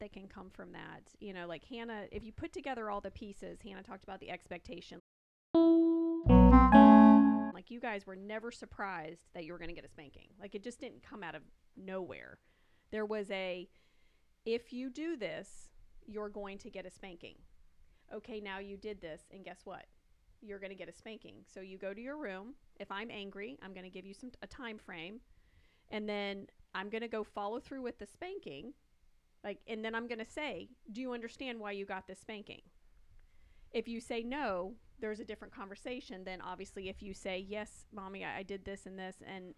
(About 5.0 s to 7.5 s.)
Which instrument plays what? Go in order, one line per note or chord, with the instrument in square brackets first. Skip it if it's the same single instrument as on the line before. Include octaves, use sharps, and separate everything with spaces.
[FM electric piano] E4
[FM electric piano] A#1 B3 [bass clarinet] F#3
[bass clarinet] C4
[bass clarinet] A3 [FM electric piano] C#4 G#5